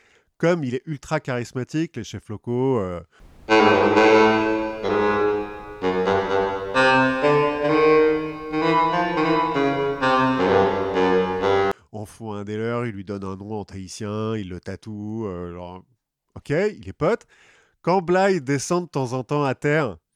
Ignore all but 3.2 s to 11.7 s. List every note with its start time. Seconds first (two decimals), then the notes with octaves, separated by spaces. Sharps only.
3.49 A2
3.61 G#2
3.72 G2
3.82 G#2
3.96 A2
4.83 G2
4.89 G#2
5.83 F#2
6.06 G2
6.29 G2
6.75 C3
7.22 D3
7.63 D3
7.69 D#3
8.52 D#3
8.62 E3
8.92 F3
9.17 D#3
9.24 E3
9.55 C#3
10.02 C3
10.38 F#2
10.48 G2
10.94 F#2
11.41 G2